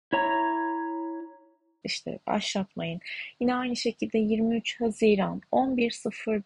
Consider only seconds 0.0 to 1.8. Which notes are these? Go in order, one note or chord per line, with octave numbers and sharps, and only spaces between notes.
E4 C#5 A#5